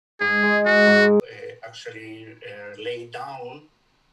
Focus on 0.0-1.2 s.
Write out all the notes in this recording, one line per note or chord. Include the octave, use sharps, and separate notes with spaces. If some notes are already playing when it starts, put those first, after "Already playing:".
G#2 G#4
G#3
G#3 F#4
G#2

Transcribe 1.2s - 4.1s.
uh, actually uh, laid down